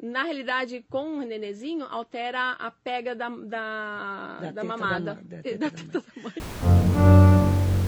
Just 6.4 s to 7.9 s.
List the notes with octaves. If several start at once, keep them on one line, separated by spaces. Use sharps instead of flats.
F#1 F2
F#2 D4
F#1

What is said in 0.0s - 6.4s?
Na realidade, com o nenezinho, altera a pega da, da, Da da, mamada. da teta da teta da mãe.